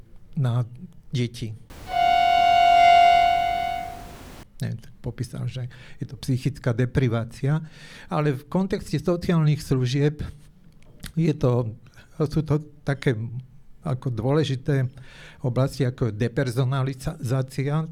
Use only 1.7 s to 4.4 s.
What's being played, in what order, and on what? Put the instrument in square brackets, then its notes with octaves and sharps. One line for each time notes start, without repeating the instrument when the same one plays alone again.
[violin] F5 F#5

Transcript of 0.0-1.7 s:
na deti.